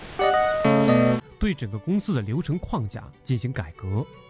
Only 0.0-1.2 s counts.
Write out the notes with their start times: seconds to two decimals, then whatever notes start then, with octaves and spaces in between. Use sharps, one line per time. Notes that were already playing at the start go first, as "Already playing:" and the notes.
0.19 G4 D5 D#5 F#5
0.34 D#5
0.64 C#3 A3
0.88 B2 D5 D#5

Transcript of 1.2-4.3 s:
对整个公司的流程框架进行改革，